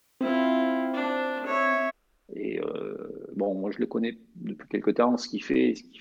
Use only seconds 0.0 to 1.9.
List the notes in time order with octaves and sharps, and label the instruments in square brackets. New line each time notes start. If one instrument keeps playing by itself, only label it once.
[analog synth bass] C4 [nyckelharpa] E4 F4
[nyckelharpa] D4
C#5 E5